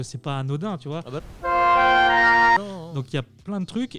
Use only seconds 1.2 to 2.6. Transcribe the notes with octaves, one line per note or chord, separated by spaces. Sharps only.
A#3 F4 C5
G5
A#5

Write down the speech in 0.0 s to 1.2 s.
c'est pas anodin, tu vois. Ah bah